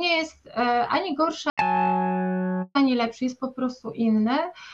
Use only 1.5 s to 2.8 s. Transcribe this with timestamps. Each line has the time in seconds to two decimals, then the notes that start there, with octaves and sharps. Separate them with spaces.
1.59 F#3 G#5 A5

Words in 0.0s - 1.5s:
nie jest e, ani gorszy,